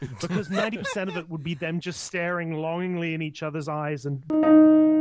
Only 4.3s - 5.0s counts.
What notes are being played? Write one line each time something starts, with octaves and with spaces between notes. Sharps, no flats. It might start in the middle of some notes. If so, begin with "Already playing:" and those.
Already playing: D#4
D#4